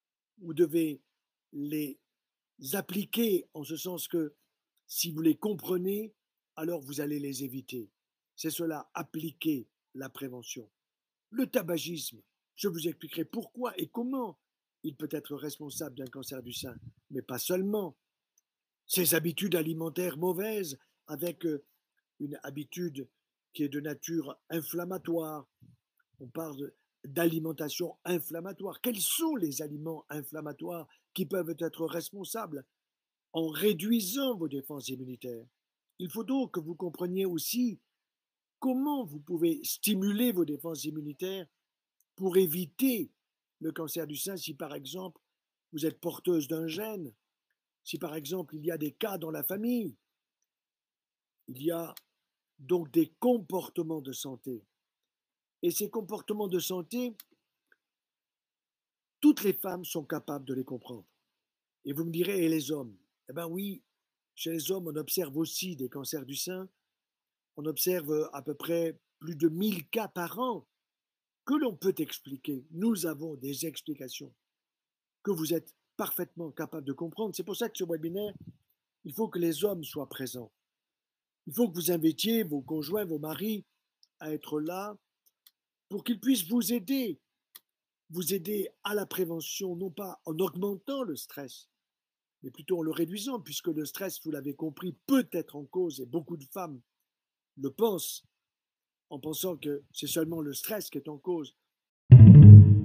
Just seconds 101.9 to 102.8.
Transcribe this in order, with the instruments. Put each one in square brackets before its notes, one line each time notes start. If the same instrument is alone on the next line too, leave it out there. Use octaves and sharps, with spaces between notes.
[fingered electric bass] B2
A2
F#3
D3
G#2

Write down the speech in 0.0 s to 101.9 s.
vous devez les appliquer en ce sens que si vous les comprenez, alors vous allez les éviter. C'est cela, appliquer la prévention. Le tabagisme, je vous expliquerai pourquoi et comment il peut être responsable d'un cancer du sein, mais pas seulement. Ses habitudes alimentaires mauvaises avec euh, une habitude qui est de nature inflammatoire. On parle d'alimentation inflammatoire. Quels sont les aliments inflammatoires qui peuvent être responsables en réduisant vos défenses immunitaires? Il faut donc que vous compreniez aussi comment vous pouvez stimuler vos défenses immunitaires pour éviter le cancer du sein si par exemple vous êtes porteuse d'un gène, si par exemple il y a des cas dans la famille. Il y a donc des comportements de santé. Et ces comportements de santé, toutes les femmes sont capables de les comprendre. Et vous me direz, et les hommes? Eh bien oui, chez les hommes, on observe aussi des cancers du sein. On observe à peu près plus de 1000 cas par an que l'on peut expliquer. Nous avons des explications que vous êtes parfaitement capable de comprendre. C'est pour ça que ce webinaire, il faut que les hommes soient présents. Il faut que vous invitiez vos conjoints, vos maris à être là pour qu'ils puissent vous aider, vous aider à la prévention, non pas en augmentant le stress, mais plutôt en le réduisant, puisque le stress, vous l'avez compris, peut être en cause, et beaucoup de femmes le pensent, en pensant que c'est seulement le stress qui est en cause.